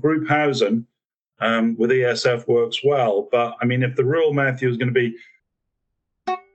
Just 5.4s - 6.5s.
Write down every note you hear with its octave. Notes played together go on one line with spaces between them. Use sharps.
F#4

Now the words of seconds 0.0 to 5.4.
group housing um, with ESF works well. But I mean, if the real Matthew is going to be